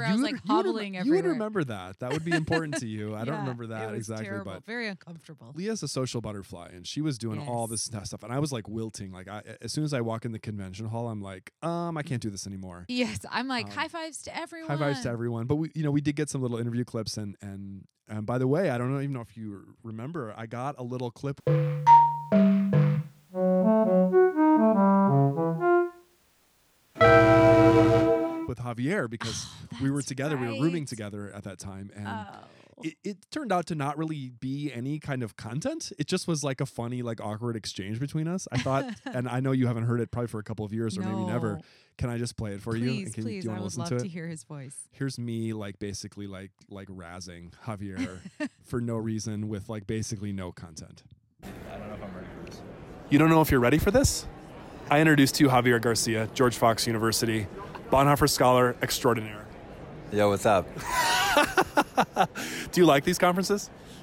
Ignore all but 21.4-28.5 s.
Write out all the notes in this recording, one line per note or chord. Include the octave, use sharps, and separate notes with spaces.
D3
A#5
G3
D3
F#3
A3
F#3
F#4
D#4
A3
G3
C#3
E3
F4
B1 A2 E4 A#4 E5 G5